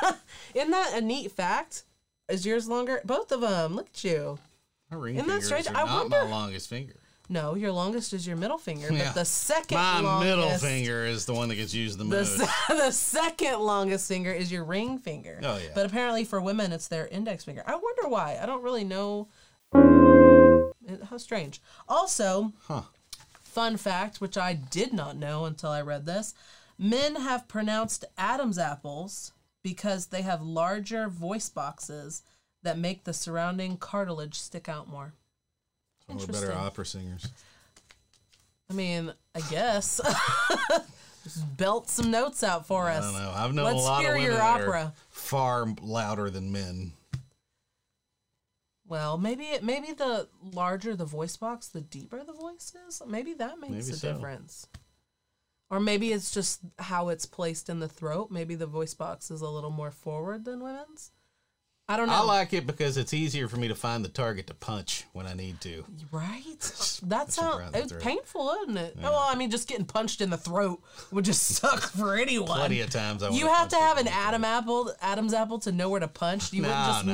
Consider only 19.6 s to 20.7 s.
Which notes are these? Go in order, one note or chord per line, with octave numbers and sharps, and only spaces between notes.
E2 C#4 D4 C5